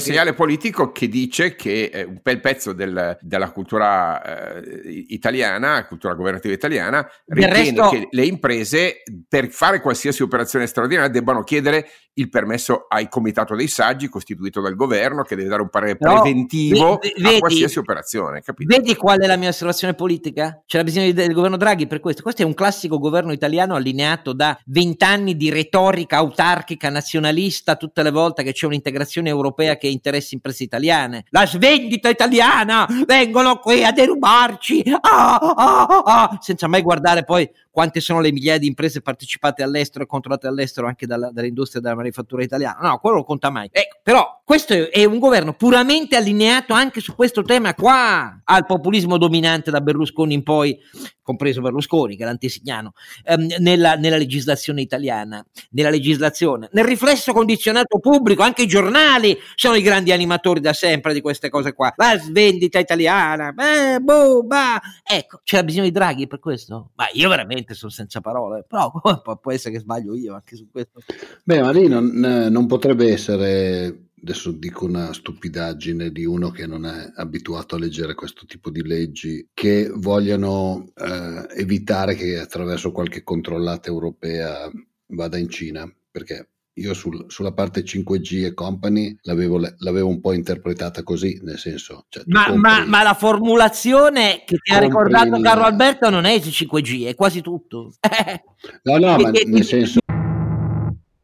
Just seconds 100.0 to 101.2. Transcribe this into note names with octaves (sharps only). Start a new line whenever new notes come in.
E2 A2 D#3 E3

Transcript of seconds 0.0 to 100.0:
segnale politico che dice che eh, un bel pezzo del, della cultura eh, italiana, cultura governativa italiana, ritiene resto... che le imprese per fare qualsiasi operazione straordinaria debbano chiedere il permesso al comitato dei saggi costituito dal governo che deve dare un parere però, preventivo vedi, a qualsiasi operazione. Capito? Vedi qual è la mia osservazione politica? C'è la bisogno del governo Draghi per questo. Questo è un classico governo italiano allineato da vent'anni di retorica autoritaria autarchica, nazionalista tutte le volte che c'è un'integrazione europea che interessa imprese italiane. La svendita italiana! Vengono qui a derubarci! Ah, ah, ah, ah. senza mai guardare poi quante sono le migliaia di imprese partecipate all'estero e controllate all'estero anche dalla, dall'industria della manifattura italiana. No, quello non conta mai. Ecco, però questo è un governo puramente allineato anche su questo tema qua al populismo dominante da Berlusconi in poi, compreso Berlusconi, che era antesignano, ehm, nella, nella legislazione italiana, nella legislazione, nel riflesso condizionato pubblico, anche i giornali sono i grandi animatori da sempre di queste cose qua. La svendita italiana, beh, boh, bah. ecco, c'era bisogno di Draghi per questo? Ma io veramente veramente sono senza parole, però può essere che sbaglio io anche su questo. Beh, ma lì non, non potrebbe essere adesso dico una stupidaggine di uno che non è abituato a leggere questo tipo di leggi, che vogliono eh, evitare che attraverso qualche controllata europea vada in Cina, perché io sul, sulla parte 5G e company l'avevo, l'avevo, un po' interpretata così, nel senso... Cioè, ma, ma, ma, la formulazione che ti ha ricordato. Carlo Alberto non è il 5G, è quasi tutto. no, no, ma nel senso...